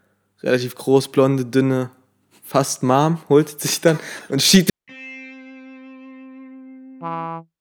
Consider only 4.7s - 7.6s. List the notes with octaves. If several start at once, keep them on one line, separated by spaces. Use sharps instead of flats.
C4
E3